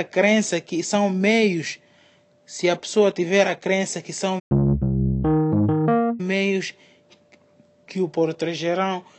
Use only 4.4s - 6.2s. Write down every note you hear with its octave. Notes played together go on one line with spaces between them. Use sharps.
C#2
C2
D#3
G#2
D#3
A#3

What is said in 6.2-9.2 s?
meios que o protegerão,